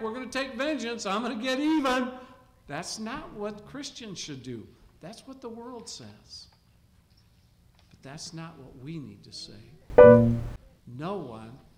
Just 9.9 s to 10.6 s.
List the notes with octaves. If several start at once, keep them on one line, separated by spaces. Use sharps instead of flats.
B4 D5
A#2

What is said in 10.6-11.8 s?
No one